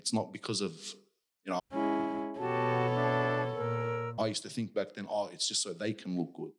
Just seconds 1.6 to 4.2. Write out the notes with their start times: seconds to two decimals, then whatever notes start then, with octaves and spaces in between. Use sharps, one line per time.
1.73 G#3 C#4 E4
2.38 B2 B3 F#4 G4 A4 C#5 A5
2.94 D4 E5
3.55 A#2 A#4 E6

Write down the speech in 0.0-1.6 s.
It's not because of you know.